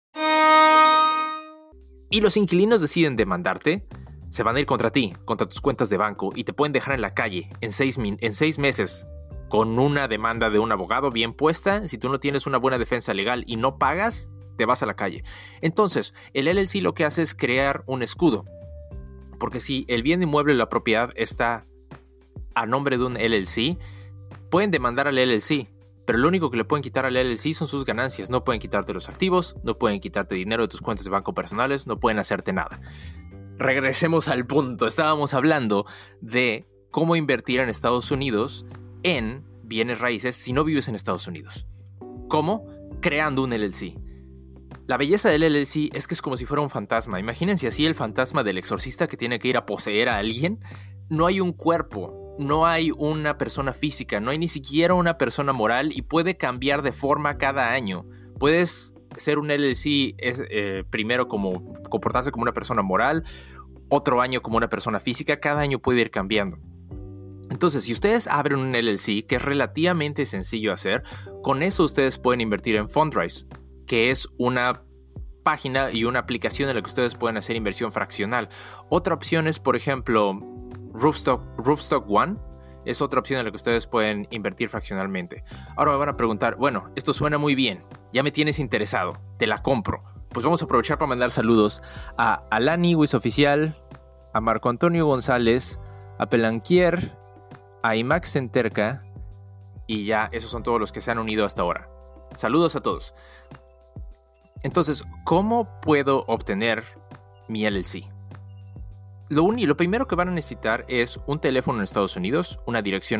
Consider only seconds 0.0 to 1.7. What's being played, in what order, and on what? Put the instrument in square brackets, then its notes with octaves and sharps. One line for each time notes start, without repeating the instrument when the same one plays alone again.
[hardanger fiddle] D#4 D#6